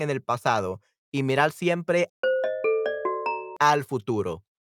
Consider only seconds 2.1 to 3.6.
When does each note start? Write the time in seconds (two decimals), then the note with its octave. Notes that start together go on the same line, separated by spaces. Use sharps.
2.23 C5
2.44 D#5
2.64 A4
2.86 D5
3.05 F#4
3.26 A#5